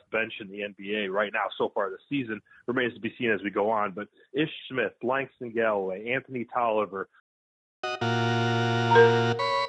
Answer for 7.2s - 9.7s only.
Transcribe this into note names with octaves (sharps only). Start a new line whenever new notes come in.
F#4 D#5
A#2 F4 F#4
A#4 A#5
C#5 B5